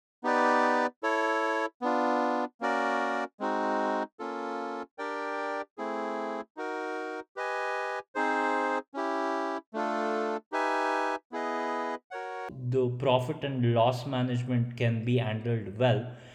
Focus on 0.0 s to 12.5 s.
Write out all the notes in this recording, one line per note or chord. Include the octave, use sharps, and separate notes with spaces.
B3 D#4 G4 B4 D5
E4 A4 C#5
B3 D4 F4
A#3 C#4 F#4 A#4 D5
G#3 C4 D#4 F#4
A#3 C#4 F4 A4
D4 G4 A#4 D5 G5
A3 C4 E4 G#4
D#4 F#4 A#4
G4 B4 D#5 G#5
C4 D#4 G#4 C5
C#4 E4 G4
A3 D4 F4 A4
D#4 G4 B4 E5 G#5
B3 E4 G#4 B4 D#5
F#4 A#4 C#5 F#5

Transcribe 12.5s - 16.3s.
the profit and loss management can be handled well,